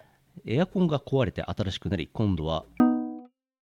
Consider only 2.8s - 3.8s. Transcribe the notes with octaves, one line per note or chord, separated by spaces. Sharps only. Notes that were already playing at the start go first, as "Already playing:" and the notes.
Already playing: B3 D#4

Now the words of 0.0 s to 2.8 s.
エアコンが壊れて新しくなり今度は